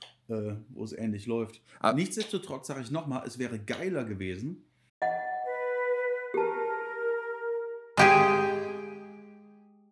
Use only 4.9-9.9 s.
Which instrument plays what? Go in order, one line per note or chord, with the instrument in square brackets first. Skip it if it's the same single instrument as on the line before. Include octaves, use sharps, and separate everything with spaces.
[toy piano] D#5 F#5
[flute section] B4
[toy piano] G4 A5 [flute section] A#4
[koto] G#3 G4 G#4